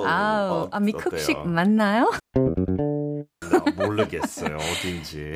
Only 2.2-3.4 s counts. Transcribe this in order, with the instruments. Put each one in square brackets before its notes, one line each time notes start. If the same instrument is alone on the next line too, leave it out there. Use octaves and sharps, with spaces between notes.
[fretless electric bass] C3
E2
F#2
F#2
D3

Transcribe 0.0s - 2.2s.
아우, 어, 아, 미국식? 맞나요?